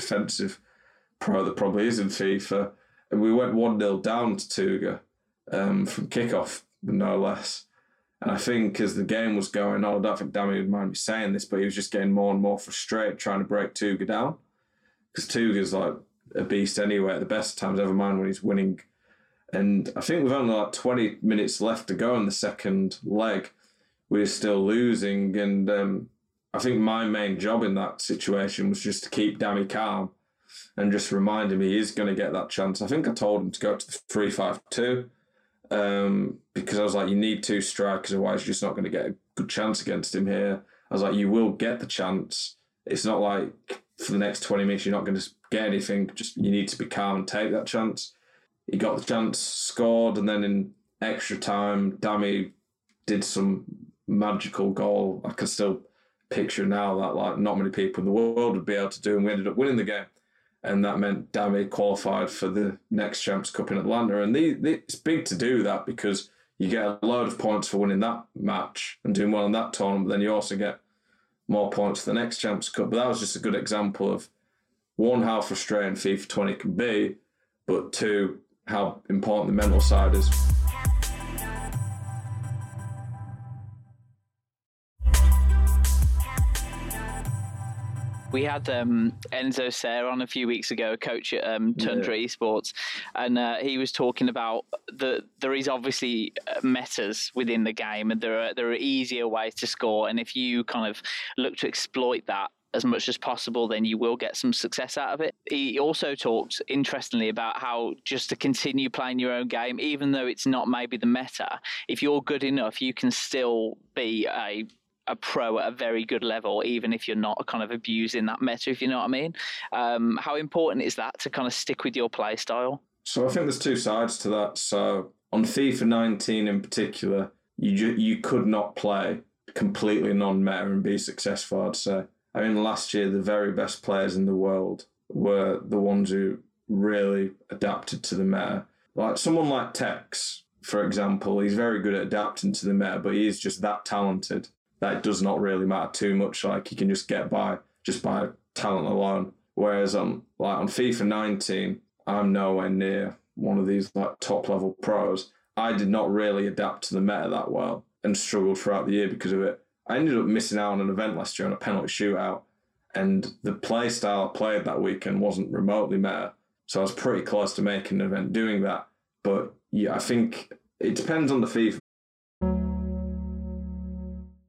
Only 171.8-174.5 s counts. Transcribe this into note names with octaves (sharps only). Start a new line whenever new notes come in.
D2 F#3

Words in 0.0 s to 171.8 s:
defensive pro that probably is in FIFA. And we went 1 0 down to Tuga um, from kickoff, no less. And I think as the game was going on, I don't think Dammy would mind me saying this, but he was just getting more and more frustrated trying to break Tuga down. Because Tuga's like a beast anyway at the best times, ever mind when he's winning and I think with only like 20 minutes left to go in the second leg, we are still losing. And um, I think my main job in that situation was just to keep Dammy calm and just remind him he is going to get that chance. I think I told him to go to the 3 5 2 um, because I was like, you need two strikers, otherwise, you're just not going to get a good chance against him here. I was like, you will get the chance. It's not like for the next 20 minutes, you're not going to get anything. Just you need to be calm and take that chance he got the chance, scored, and then in extra time, Dammy did some magical goal. I can still picture now that like not many people in the world would be able to do, and we ended up winning the game. And that meant Dammy qualified for the next Champs Cup in Atlanta. And it's big to do that because you get a load of points for winning that match and doing well in that tournament, but then you also get more points for the next Champs Cup. But that was just a good example of one, how frustrating FIFA 20 can be, but two, how important the mental side is. We had um, Enzo Serra on a few weeks ago, a coach at um, Tundra yeah. Esports, and uh, he was talking about the there is obviously uh, metas within the game, and there are there are easier ways to score, and if you kind of look to exploit that, as much as possible, then you will get some success out of it. He also talked interestingly about how just to continue playing your own game, even though it's not maybe the meta, if you're good enough, you can still be a a pro at a very good level, even if you're not kind of abusing that meta, if you know what I mean. Um, how important is that to kind of stick with your play style? So I think there's two sides to that. So on FIFA 19 in particular, you ju- you could not play completely non-meta and be successful. I'd say. I mean, last year the very best players in the world were the ones who really adapted to the meta. Like someone like Tekkz, for example, he's very good at adapting to the meta, but he is just that talented that does not really matter too much. Like you can just get by just by talent alone. Whereas on like on FIFA 19, I'm nowhere near one of these like top level pros. I did not really adapt to the meta that well and struggled throughout the year because of it. I ended up missing out on an event last year on a penalty shootout, and the play style I played that weekend wasn't remotely meta. So I was pretty close to making an event doing that. But yeah, I think it depends on the FIFA.